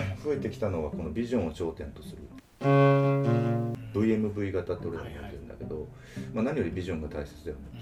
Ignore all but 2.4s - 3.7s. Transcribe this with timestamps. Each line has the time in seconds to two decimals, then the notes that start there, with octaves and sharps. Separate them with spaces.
2.63 C#3
3.24 A#2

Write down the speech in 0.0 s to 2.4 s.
増えてきたのはこのビジョンを頂点とする